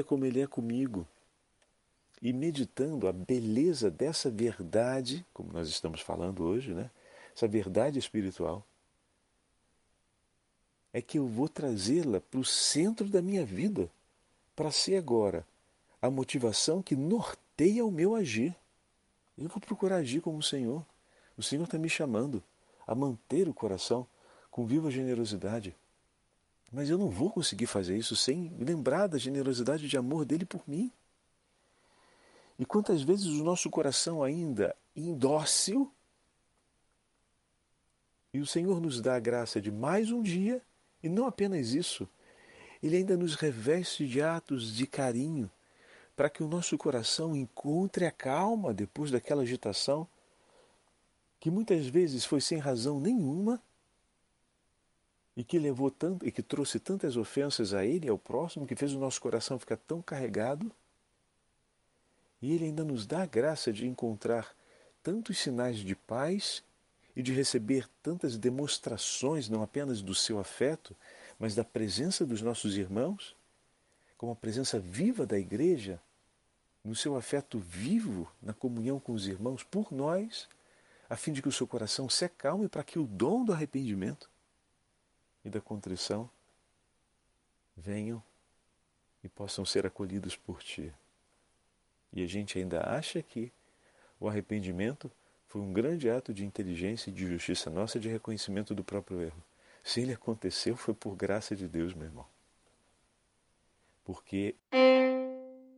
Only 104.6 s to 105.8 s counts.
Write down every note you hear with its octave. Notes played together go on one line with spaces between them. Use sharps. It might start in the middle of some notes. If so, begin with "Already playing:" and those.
C4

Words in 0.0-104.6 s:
como Ele é comigo. E meditando a beleza dessa verdade, como nós estamos falando hoje, né? essa verdade espiritual, é que eu vou trazê-la para o centro da minha vida, para ser agora a motivação que norteia o meu agir. Eu vou procurar agir como o Senhor. O Senhor está me chamando a manter o coração com viva generosidade. Mas eu não vou conseguir fazer isso sem lembrar da generosidade de amor dele por mim. E quantas vezes o nosso coração ainda indócil e o Senhor nos dá a graça de mais um dia, e não apenas isso, Ele ainda nos reveste de atos de carinho, para que o nosso coração encontre a calma depois daquela agitação que muitas vezes foi sem razão nenhuma e que levou tanto e que trouxe tantas ofensas a ele e ao próximo, que fez o nosso coração ficar tão carregado. E ele ainda nos dá a graça de encontrar tantos sinais de paz e de receber tantas demonstrações, não apenas do seu afeto, mas da presença dos nossos irmãos, como a presença viva da igreja, no seu afeto vivo, na comunhão com os irmãos, por nós, a fim de que o seu coração se acalme para que o dom do arrependimento e da contrição venham e possam ser acolhidos por ti. E a gente ainda acha que o arrependimento foi um grande ato de inteligência e de justiça nossa de reconhecimento do próprio erro. Se ele aconteceu, foi por graça de Deus, meu irmão. Porque